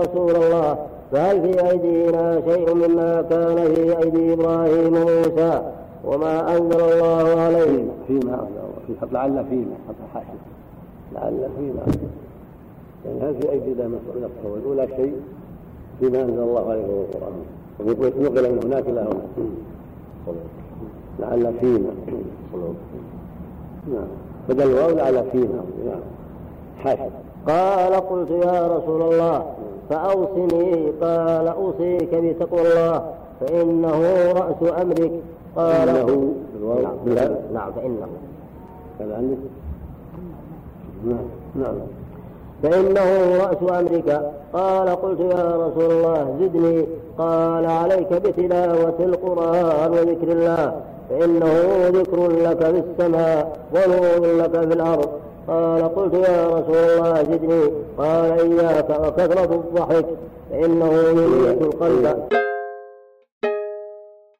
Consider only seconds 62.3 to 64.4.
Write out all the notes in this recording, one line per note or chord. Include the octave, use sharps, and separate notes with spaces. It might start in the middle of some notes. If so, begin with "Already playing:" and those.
G#4 C5 F5
G#4 D#5 G#5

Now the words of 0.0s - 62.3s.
رسول الله فهل في أيدينا شيء مما كان في أيدي إبراهيم وموسى؟ وما أنزل الله عليه. فيما في لعل فيما حتى حاشا لعل فيما يعني هل في أيدينا من الصحوة الأولى شيء فيما أنزل الله عليه وهو القرآن. نقل من هناك إلى هناك لعل فيما. نعم. بدل الواو لعل فيما. نعم. حاشا. قال قلت يا رسول الله فأوصني. قال أوصيك بتقوى الله فإنه رأس أمرك. قال إنه نعم, نعم فإنه. كذا عندك؟ نعم. نعم. فإنه رأس أمرك. قال قلت يا رسول الله زدني. قال عليك بتلاوة القرآن وذكر الله فإنه ذكر لك في السماء ونور لك في الأرض. قال قلت يا رسول الله زدني. قال إياك وكثرة الضحك فإنه يميت القلب.